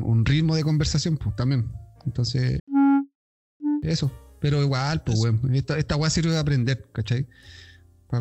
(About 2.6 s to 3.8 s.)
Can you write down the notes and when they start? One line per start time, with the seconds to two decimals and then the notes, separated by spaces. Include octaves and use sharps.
2.70 C#4
3.63 D4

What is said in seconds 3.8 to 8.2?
eso. Pero igual, pues, weón. Esta, esta weá sirve de aprender, ¿cachai? Para